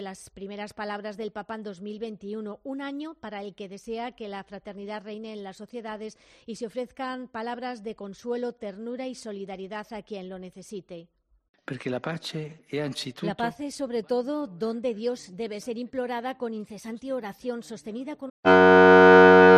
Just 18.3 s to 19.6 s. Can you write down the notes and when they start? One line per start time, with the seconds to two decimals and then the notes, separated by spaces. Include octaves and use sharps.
18.44 F#2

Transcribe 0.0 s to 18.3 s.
las primeras palabras del Papa en 2021, un año para el que desea que la fraternidad reine en las sociedades y se ofrezcan palabras de consuelo, ternura y solidaridad a quien lo necesite. La paz es sobre todo donde Dios debe ser implorada con incesante oración, sostenida con